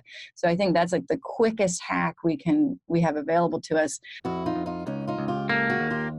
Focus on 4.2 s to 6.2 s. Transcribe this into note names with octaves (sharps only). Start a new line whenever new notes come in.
F2 E4 F#4
D#4 F4
F2
D#4 F4
C#2 C#4 D#4
D#4 F4
C#2
F4 G4
A#3 G4 A4
F#4 G#4
D#2
F4 G4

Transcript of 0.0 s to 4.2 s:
it so i think that's like the quickest hack we can we have available to us